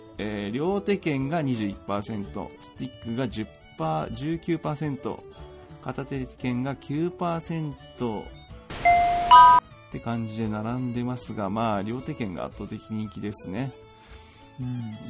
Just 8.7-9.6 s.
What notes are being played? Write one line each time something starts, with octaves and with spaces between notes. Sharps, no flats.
F5
B5 D#6 G6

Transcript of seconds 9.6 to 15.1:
って感じで並んでますが、まあ、両手剣が圧倒的人気ですね。うん。